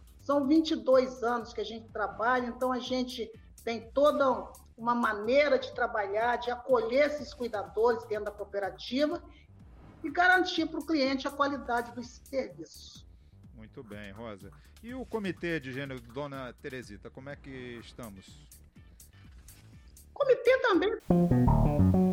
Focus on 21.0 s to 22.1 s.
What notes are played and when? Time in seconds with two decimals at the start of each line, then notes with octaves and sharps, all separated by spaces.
21.10 F3
21.31 B2
21.47 D1
21.65 D3
21.79 F#2
21.94 F#3